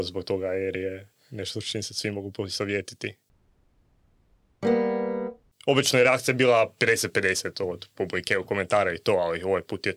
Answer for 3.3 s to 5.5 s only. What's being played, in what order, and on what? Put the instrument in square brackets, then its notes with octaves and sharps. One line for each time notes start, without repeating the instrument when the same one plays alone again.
[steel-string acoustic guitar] G3 A#3 B3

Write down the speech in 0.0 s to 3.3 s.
zbog toga, jer je nešto s čim se svi mogu posavjetiti.